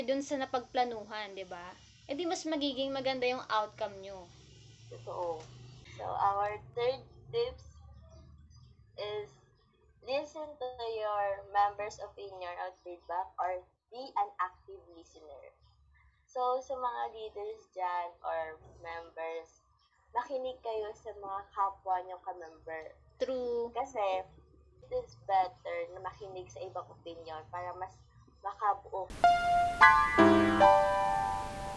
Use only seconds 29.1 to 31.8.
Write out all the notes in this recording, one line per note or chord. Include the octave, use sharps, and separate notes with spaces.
F5
A5 C6 D6 F#6 G#6 B6
G#2 E4 G4
D5 G5 A5 B5